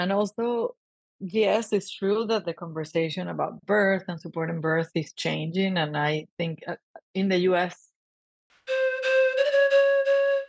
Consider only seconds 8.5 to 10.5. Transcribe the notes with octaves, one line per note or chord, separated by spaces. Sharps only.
C5
C5
C#5
D5
C#5
C#5
C#5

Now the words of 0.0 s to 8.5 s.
And also yes, it's true that the conversation about birth and supporting birth is changing. And I think uh, in the US,